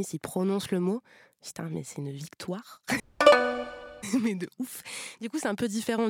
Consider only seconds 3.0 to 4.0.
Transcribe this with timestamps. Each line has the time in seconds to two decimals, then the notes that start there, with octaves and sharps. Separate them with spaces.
3.20 D4
3.26 D5
3.32 B3